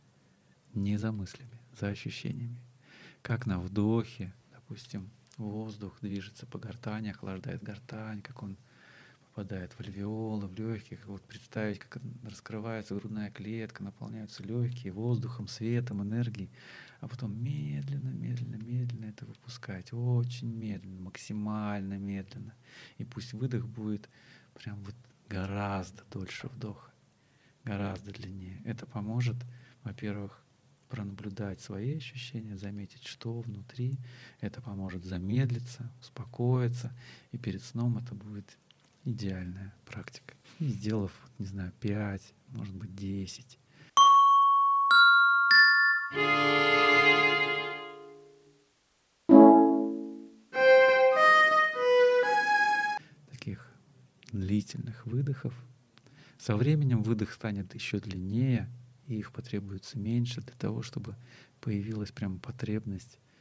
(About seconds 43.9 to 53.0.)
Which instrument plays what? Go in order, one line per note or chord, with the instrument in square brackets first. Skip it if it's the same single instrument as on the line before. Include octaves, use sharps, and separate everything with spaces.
[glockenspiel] C#6
F6
A6
[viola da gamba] D3 F4 G#4
[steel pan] A3 C#4 E4
[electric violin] C5 G5
D#5
B4
G#5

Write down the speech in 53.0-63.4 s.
таких длительных выдохов, со временем выдох станет еще длиннее, и их потребуется меньше для того, чтобы появилась прямо потребность